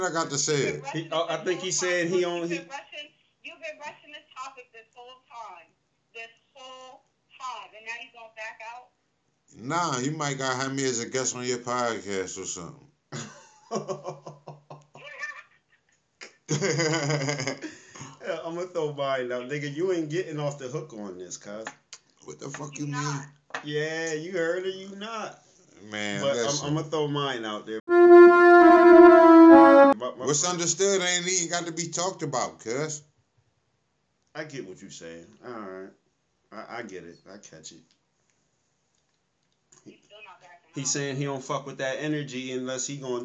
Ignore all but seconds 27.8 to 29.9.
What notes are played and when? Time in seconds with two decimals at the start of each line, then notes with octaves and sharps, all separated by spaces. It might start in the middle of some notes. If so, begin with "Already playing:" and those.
27.90 F4
28.09 F4
28.30 F4
28.61 E4
28.68 F4
28.76 E4
28.84 F4
28.91 E4
28.99 F4
29.07 E4
29.51 C#4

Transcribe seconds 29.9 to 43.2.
My, my, What's understood ain't even got to be talked about, cuz. I get what you're saying. All right, I, I get it. I catch it. You're still not backing He's saying he don't fuck with that energy unless he gonna